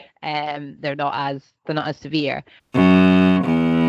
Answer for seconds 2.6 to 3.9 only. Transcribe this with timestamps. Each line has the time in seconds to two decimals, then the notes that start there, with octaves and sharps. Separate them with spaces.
2.74 F#2
3.44 E2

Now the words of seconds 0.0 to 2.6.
um, they're not as they're not as severe.